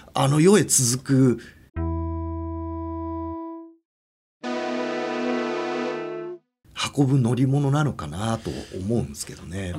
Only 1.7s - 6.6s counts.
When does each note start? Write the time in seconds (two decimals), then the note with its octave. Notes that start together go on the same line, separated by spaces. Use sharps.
1.76 E2 E4
4.44 D#3 A3 B3 F4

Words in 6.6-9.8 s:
運ぶ乗り物なのかなと思うんですけどねあ。